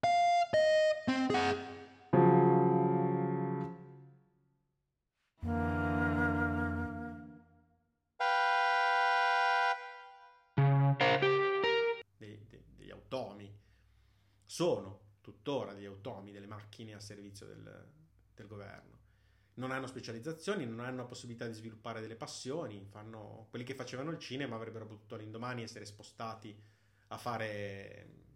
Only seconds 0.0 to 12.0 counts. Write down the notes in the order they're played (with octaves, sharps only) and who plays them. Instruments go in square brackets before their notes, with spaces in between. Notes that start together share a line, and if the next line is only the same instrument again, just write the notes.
[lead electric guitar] F5
D#5
C4
G#4 F#5
[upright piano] C#3 F3 F#3
[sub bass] F2 [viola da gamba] D3 E3 [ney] A#3
[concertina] B4 F5 G5
[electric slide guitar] C#3
A#4 C5 F5
G4
A#4